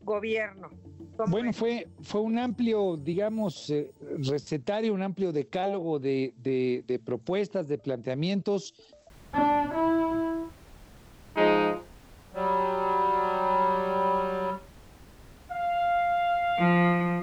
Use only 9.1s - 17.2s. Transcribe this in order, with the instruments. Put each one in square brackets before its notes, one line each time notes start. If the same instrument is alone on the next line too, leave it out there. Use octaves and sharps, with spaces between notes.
[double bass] D4
E4
[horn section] F3 G#3 D#4
[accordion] F#3 G3
[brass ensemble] F5
[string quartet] F3